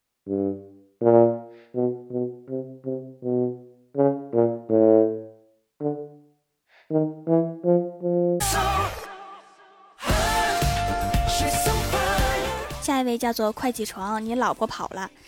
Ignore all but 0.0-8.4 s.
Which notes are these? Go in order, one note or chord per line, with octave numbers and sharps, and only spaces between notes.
G2
A#2
B2
B2
C3
C3
B2
C#3
A#2
A2
D3
D#3
E3
F3
F3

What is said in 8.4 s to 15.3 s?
下一位叫做快起床，你老婆跑了。